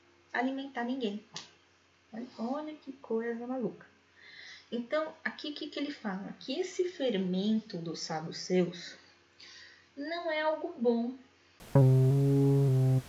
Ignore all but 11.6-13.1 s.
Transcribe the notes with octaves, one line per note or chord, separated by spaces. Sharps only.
C#3
C3
C#3
C3